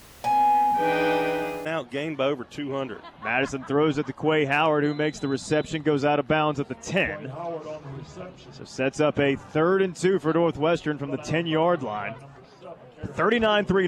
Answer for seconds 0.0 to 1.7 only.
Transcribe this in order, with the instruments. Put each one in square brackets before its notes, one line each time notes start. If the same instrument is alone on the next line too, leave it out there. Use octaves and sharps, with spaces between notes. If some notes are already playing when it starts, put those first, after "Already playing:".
[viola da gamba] B3 C4 [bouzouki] G#5
[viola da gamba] E3 D4 G#4 [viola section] D#4 B4 G5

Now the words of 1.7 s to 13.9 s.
outgained by over 200. Madison throws it to Quay Howard, who makes the reception, goes out of bounds at the 10. So sets up a third and two for Northwestern from the 10 yard line. 39 3